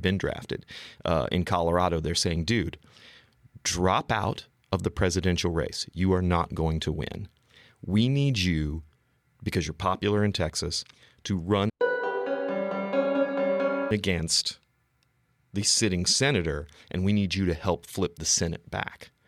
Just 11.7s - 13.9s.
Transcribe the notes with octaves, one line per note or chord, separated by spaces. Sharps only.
B4
G4
C#4
G3
G3
C#4
C#4
G3
C#4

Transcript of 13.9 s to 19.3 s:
against the sitting senator, and we need you to help flip the Senate back.